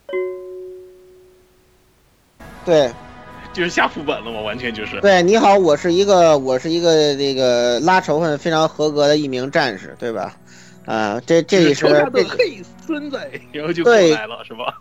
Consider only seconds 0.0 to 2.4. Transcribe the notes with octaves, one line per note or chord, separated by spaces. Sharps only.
F#4 C#5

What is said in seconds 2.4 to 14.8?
对，就是下副本了嘛，完全就是。对，你好，我是一个，我是一个那个拉仇恨非常合格的一名战士，对吧？啊，这这也是这个。孙子，然后就过来了，是吧？